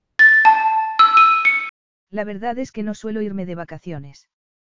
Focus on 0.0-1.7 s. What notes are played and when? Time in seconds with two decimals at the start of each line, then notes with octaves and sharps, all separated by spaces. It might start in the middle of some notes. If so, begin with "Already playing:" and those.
0.19 A6
0.45 A5
0.99 E6
1.17 D#7
1.45 C#7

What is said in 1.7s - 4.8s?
La verdad es que no suelo irme de vacaciones.